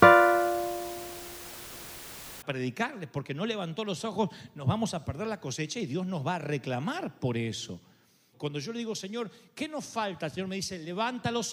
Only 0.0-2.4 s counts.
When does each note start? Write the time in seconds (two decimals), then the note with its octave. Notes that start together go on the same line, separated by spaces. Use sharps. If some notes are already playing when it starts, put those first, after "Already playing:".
0.02 F4 B4 D5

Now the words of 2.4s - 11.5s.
predicarles, porque no levantó los ojos, nos vamos a perder la cosecha y Dios nos va a reclamar por eso. Cuando yo le digo, Señor, ¿qué nos falta? El Señor me dice, levanta los